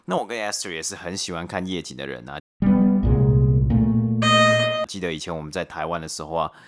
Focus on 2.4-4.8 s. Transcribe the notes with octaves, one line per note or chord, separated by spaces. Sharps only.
G3 B3
C2 A#2 G#3
A#2 A3
D#5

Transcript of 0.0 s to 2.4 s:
那我跟 Esther 也是很喜欢看夜景的人啊。